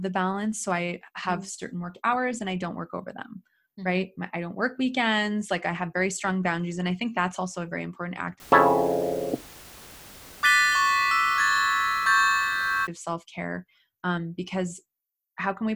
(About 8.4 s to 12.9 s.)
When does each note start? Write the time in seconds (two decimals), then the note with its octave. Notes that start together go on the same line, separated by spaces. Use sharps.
8.52 F2 C#3 E4 C#5 E5 A5
10.43 D6 F#6 A6 B6 D#7 G7
10.72 C#6 G7
11.11 E6
11.38 G#6 A6
12.06 C#6 G6 A6